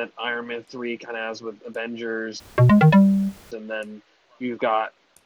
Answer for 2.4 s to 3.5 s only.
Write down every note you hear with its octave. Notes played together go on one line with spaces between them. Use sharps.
B2
G#3
D#3
G3